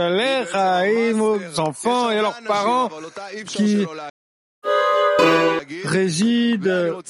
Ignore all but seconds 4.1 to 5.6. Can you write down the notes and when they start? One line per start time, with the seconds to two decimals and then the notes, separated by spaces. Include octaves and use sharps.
4.65 G#4 B4 C5 D5 D#6
5.19 E3 G4 B4